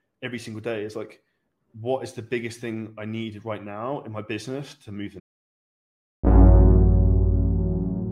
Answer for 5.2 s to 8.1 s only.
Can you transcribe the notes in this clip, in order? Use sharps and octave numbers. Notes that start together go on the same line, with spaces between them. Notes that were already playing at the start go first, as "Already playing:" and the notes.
A1 F#2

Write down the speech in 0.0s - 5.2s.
every single day is like, what is the biggest thing I need right now in my business to move the